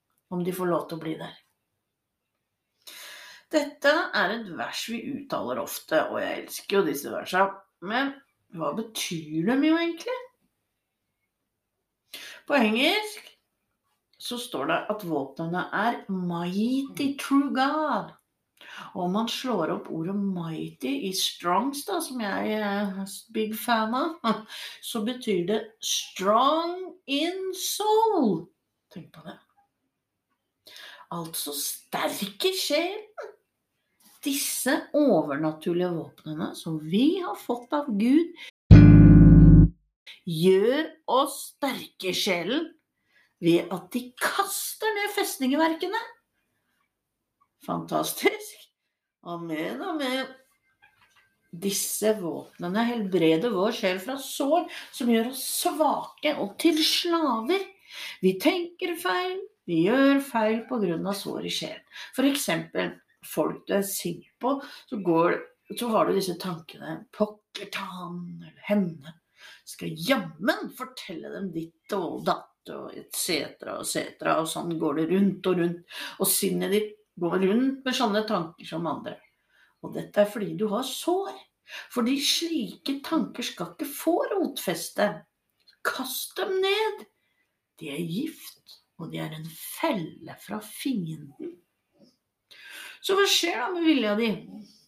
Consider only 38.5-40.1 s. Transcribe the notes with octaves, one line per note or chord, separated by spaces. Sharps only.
G#1 G#2 F3 D4